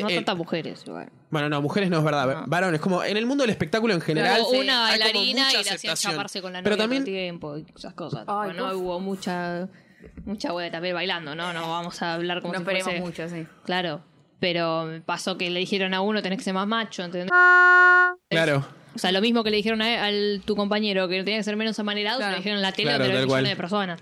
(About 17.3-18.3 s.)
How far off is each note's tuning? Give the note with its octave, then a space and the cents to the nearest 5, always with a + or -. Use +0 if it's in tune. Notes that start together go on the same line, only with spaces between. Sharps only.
F#4 -45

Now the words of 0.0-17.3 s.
no, no el- tantas mujeres, igual. bueno, no, mujeres no es verdad, varones. Como en el mundo del espectáculo en general... Hubo una hay como bailarina mucha y le hacían chaparse con la novia Pero todo también el tiempo y esas cosas. Ay, no uf. hubo mucha mucha hueá también bailando, ¿no? No vamos a hablar como No si esperemos fuese- mucho, sí. Claro, pero pasó que le dijeron a uno tenés que ser más macho, ¿entendés?